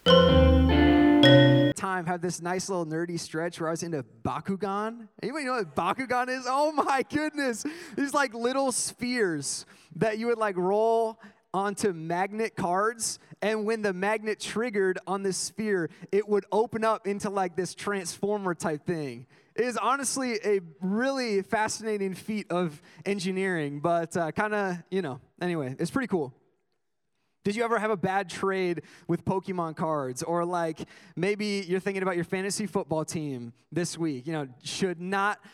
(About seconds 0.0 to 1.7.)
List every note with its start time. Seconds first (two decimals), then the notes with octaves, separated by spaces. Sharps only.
0.06 F2 B4 C5 C6
0.29 D#2 C4
0.69 D4 F4 A4
1.23 C3 C#5 A#6